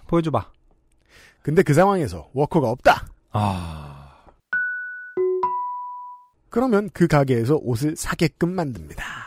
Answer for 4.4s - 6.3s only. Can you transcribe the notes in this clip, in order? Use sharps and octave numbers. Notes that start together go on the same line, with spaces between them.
F#6
F#4
B5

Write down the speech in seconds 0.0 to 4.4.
보여줘봐. 근데 그 상황에서 워커가 없다. 아.